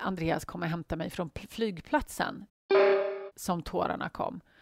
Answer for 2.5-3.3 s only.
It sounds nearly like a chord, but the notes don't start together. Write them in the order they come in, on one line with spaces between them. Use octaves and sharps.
G4 D#5 D5